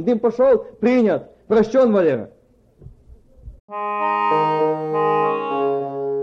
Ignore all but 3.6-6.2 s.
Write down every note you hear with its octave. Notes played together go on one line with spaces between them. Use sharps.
G#3
D#4
D#3
D#3
G#3
C#4
C#3
C#3